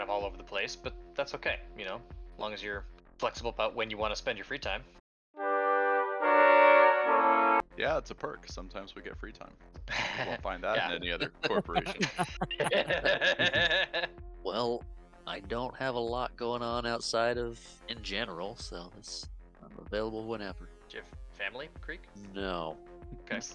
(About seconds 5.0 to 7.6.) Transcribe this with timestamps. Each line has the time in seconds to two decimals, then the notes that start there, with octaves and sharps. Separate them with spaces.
5.37 D4 G4 B4
6.21 D4 F#4 A#4 C#5
7.06 A#3 C#4 E4 A4 C#5